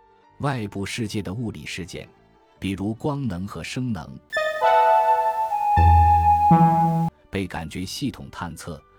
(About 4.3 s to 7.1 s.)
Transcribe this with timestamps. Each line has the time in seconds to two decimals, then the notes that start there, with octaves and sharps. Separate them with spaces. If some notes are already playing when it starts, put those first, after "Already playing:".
4.33 D#5 A6
4.61 B4 E5 F#5 A5
5.50 G#5
5.76 E2 A5
6.51 E3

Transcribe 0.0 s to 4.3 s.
外部世界的物理事件，比如光能和声能，